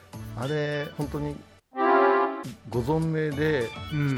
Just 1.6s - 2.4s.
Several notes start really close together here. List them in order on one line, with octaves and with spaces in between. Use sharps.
C4 G4 E4 F4 C#4